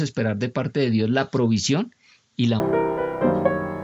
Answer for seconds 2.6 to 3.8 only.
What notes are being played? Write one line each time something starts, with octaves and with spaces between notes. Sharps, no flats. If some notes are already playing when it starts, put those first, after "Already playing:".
Already playing: C2 C3 E3 G3
A#4
B4
F#2 D#3 G3 A#3 C5
C#5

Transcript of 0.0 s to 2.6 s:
esperar de parte de Dios la provisión y la